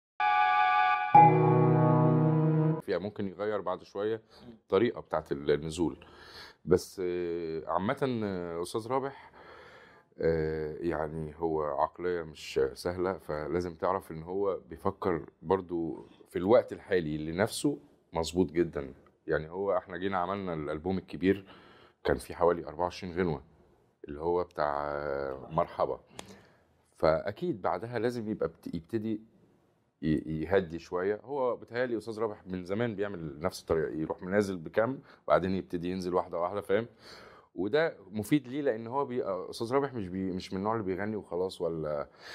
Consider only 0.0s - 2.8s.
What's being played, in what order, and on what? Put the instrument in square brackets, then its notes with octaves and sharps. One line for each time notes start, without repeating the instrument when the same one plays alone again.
[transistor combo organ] F#5 G#5 D6
[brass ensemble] B2 [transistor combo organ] D#3 E3 [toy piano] F#5 G#5